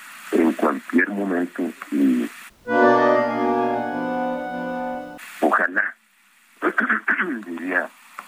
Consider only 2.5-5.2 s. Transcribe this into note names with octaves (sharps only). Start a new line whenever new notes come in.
B2 A#3 D4 B4
D5
D#5
F5
B2 A#3 D4 G#5
G#5
F#5
F3 B3 D4
F3 B3 D4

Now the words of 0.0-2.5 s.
en cualquier momento y